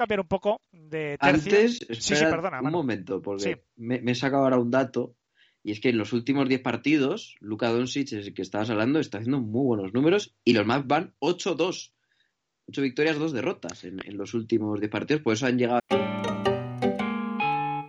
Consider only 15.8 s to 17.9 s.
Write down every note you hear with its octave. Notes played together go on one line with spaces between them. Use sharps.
A2 G3 C#4 D4 G4 G#4
A#4 D#5
B2 G4 D5 A#5
G3 B3
G#3 A#3 F#5
D3 A4 G#5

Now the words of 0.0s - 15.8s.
cambiar un poco de tercio. Antes, sí, sí, perdona, un momento, porque me, he sacado ahora un dato. Y es que en los últimos 10 partidos, Luka Doncic, el que estabas hablando, está haciendo muy buenos números. Y los Maps van 8-2. 8 victorias, 2 derrotas en, los últimos 10 partidos. Por eso han llegado